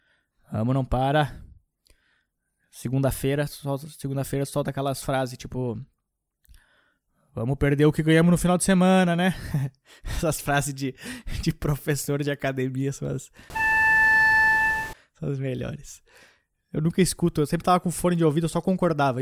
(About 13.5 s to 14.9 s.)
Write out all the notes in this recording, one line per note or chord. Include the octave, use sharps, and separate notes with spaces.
A5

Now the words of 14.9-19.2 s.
são as melhores. Eu nunca escuto, eu sempre tava com fone de ouvido, eu só concordava.